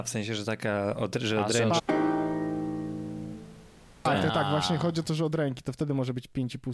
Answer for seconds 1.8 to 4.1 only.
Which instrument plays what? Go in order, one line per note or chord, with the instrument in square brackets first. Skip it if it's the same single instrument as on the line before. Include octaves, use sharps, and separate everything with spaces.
[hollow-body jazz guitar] A2 E3 D#4 G4